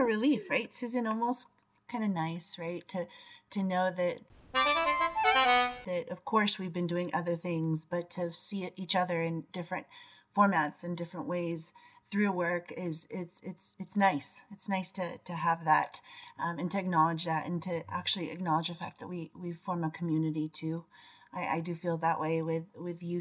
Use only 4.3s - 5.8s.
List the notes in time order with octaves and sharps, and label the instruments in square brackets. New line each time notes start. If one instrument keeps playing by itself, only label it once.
[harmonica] C4 [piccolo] D6
[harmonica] D4
E4
[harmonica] D4 [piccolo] C6
[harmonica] E4
[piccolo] A5
[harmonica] A4 [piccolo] F#5
[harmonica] C4 [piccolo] G5
[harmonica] B3 [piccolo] F#5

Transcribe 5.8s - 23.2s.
that of course we've been doing other things, but to see each other in different formats and different ways through work is it's it's it's nice. It's nice to to have that um, and to acknowledge that and to actually acknowledge the fact that we we form a community too. I, I do feel that way with with you,